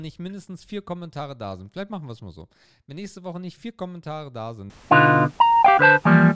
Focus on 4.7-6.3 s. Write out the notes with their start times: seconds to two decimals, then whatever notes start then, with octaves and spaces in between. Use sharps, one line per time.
4.91 B2 D3 B3 D#4 F4
5.40 A#5
5.64 G4 F5 G5
5.79 D3 B4 C5 A5
6.05 E3 F3 G3 A#3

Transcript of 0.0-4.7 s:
nicht mindestens vier Kommentare da sind, vielleicht machen wir es mal so. Wenn nächste Woche nicht vier Kommentare da sind,